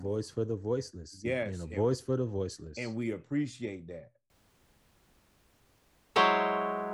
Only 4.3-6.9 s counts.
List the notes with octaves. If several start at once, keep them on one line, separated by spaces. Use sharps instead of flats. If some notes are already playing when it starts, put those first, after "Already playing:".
F#3 G#3 E4 C5 C#5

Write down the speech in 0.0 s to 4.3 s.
voice for the voiceless. Yes, Being a and- voice for the voiceless. And we appreciate that.